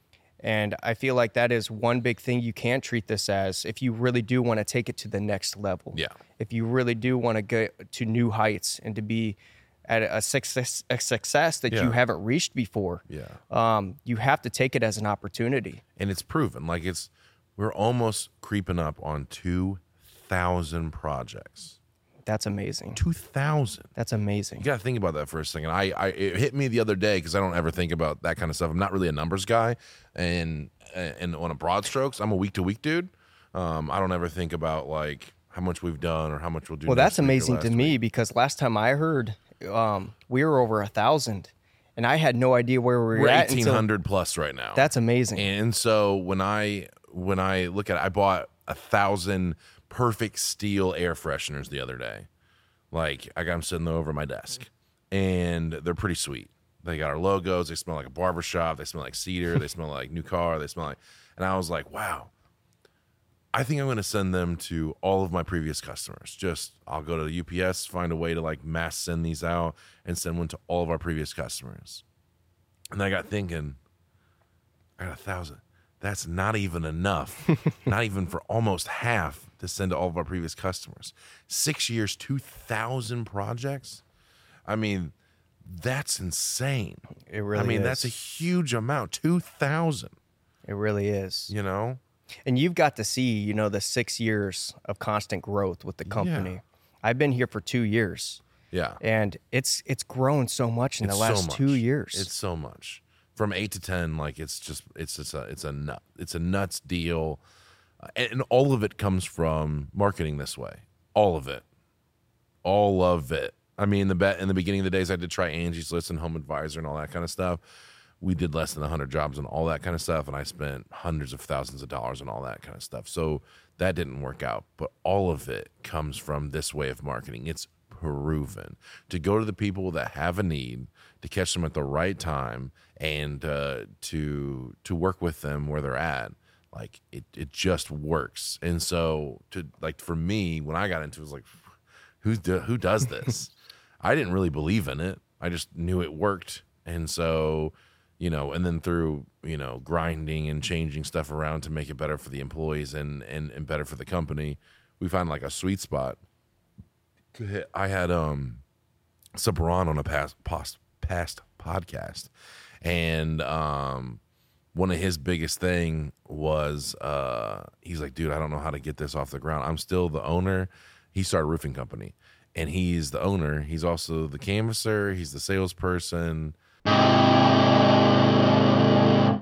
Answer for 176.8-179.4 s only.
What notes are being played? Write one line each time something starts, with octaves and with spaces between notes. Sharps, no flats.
G#2 C3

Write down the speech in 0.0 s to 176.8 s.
And I feel like that is one big thing you can't treat this as if you really do want to take it to the next level. Yeah. If you really do want to get to new heights and to be at a success, a success that Yeah. you haven't reached before, Yeah. um, you have to take it as an opportunity. And it's proven. Like it's we're almost creeping up on 2000 projects. That's amazing. 2000. That's amazing. You got to think about that for a second. I, I it hit me the other day because I don't ever think about that kind of stuff. I'm not really a numbers guy, and and on a broad strokes, I'm a week to week dude. Um, I don't ever think about like how much we've done or how much we'll do. Well, next that's amazing to me week. because last time I heard, um, we were over a thousand, and I had no idea where we were, We're at. until- 1800 plus right now. That's amazing. And so when I when I look at it, I bought a thousand perfect steel air fresheners the other day. Like I got them sitting over my desk, and they're pretty sweet. They got our logos. They smell like a barber shop. They smell like cedar. they smell like new car. They smell like, and I was like, wow. I think I'm going to send them to all of my previous customers. Just I'll go to the UPS, find a way to like mass send these out, and send one to all of our previous customers. And I got thinking, I got a thousand. That's not even enough. not even for almost half to send to all of our previous customers. Six years, 2,000 projects. I mean, that's insane. It really I mean, is. that's a huge amount. 2,000, it really is. you know? And you've got to see, you know, the six years of constant growth with the company. I've been here for two years, Yeah. and it's it's grown so much in It's the last so two years. It's so much. From eight to ten, like it's just it's just a it's a nut it's a nuts deal, and, and all of it comes from marketing this way. All of it, all of it. I mean, the bet in the beginning of the days, I did try Angie's List and Home Advisor and all that kind of stuff. We did less than hundred jobs and all that kind of stuff, and I spent hundreds of thousands of dollars on all that kind of stuff. So that didn't work out. But all of it comes from this way of marketing. It's proven to go to the people that have a need to catch them at the right time and uh, to to work with them where they're at like it, it just works and so to like for me when i got into it, it was like who do, who does this i didn't really believe in it i just knew it worked and so you know and then through you know grinding and changing stuff around to make it better for the employees and and, and better for the company we found like a sweet spot. I had um Sabran on a past past past podcast, and um one of his biggest thing was uh he's like, dude, I don't know how to get this off the ground. I'm still the owner. He started a roofing company, and he's the owner. He's also the canvasser. He's the salesperson.